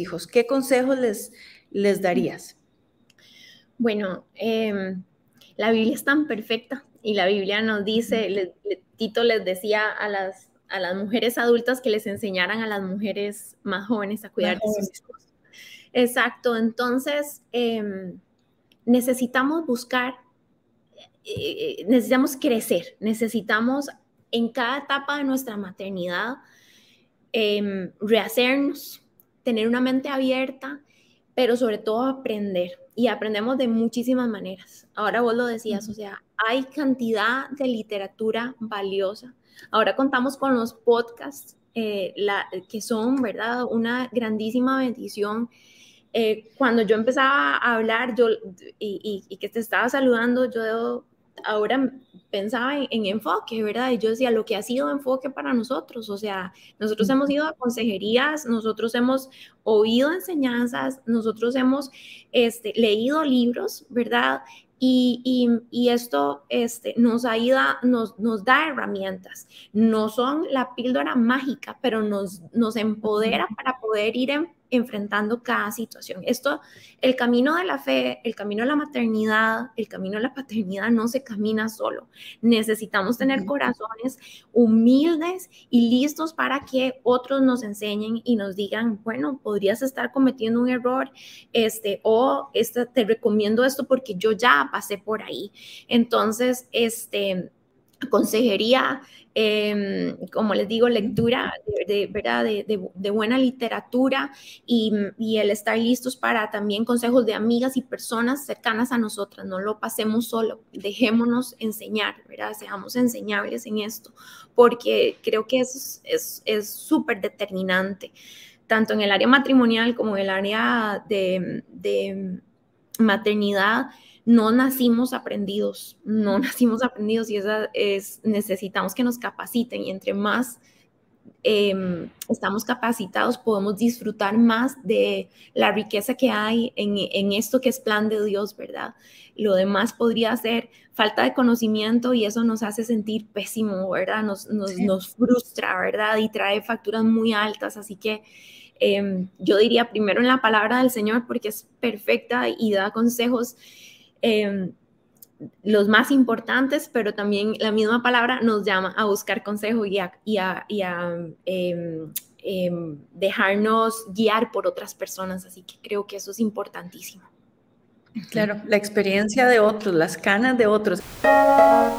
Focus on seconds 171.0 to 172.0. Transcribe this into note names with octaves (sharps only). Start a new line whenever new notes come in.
C#4 D#5
C#4
E5
A#3